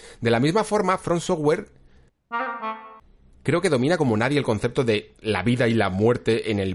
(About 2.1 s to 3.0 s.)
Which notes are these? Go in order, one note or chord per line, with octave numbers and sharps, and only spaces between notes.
A#3
C4
A#3
A3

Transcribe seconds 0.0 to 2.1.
De la misma forma, Front Software